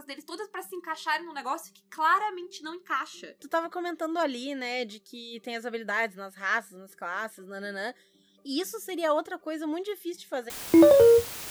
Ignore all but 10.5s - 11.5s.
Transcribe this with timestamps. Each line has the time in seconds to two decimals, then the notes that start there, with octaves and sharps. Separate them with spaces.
10.74 E4
10.82 D5
10.91 C#5
11.00 A#4